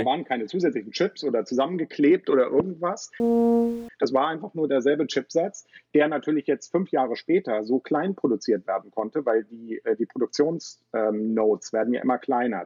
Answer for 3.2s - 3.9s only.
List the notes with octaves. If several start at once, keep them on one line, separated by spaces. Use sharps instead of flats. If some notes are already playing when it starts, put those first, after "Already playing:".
Already playing: A#3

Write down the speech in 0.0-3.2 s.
Da waren keine zusätzlichen Chips oder zusammengeklebt oder irgendwas.